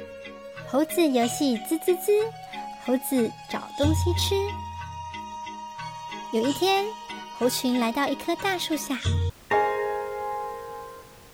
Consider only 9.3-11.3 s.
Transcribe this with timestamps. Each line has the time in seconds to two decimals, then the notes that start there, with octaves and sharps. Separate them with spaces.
9.51 G#4 A#4 C5 D#5 G#5 A#5